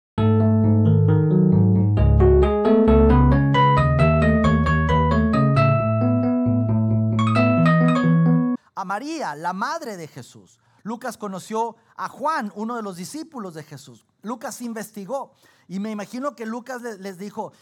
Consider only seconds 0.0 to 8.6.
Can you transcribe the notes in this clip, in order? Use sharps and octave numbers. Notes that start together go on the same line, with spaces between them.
G#2 A3 A4
A3
G#2
D#3
D#3
F#3
G#2
G#2
C#2 G#3 G#4
G#3 F#4
G#3 G#4
A3 B3 A4
C#2 A3 A4
C#3 B3 B4
G#3 C#4 C#5
C#3 B4 B5
D#2 D#5 D#6
D#2 E5 E6
A3 D#5 D#6
D#2 C#5 C#6
D#2 C#5 C#6
D#2 B4 B5
A3 C#5 C#6
C#3 D#5 D#6
A2 E5 E6
A2
B3
B3
A2
A2
A2
A2
C#6
D#6
B3 E5 E6
E3
D#5 D#6
B3
D#6
C#5 C#6
E3
B3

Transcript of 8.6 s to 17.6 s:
a María, la madre de Jesús. Lucas conoció a Juan, uno de los discípulos de Jesús. Lucas investigó y me imagino que Lucas les dijo,